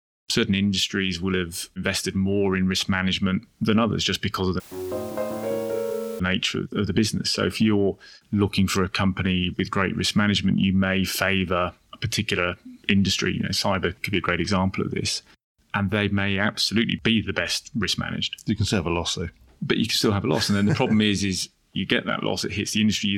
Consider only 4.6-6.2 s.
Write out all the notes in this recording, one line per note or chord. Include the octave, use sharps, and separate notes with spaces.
F#2
A2 C5 D#5
A2
C5 D#5
A2
A#4 C#5
A2
A3 A#4 C#5
A3